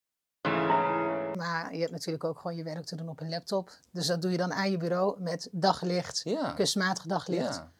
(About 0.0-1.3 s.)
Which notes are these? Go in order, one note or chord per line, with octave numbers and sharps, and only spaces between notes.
G#2 C#3 E3 A3
E4 E5